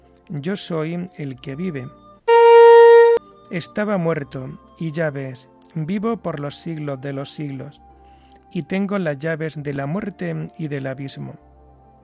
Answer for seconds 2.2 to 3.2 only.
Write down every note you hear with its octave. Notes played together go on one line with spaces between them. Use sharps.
A#4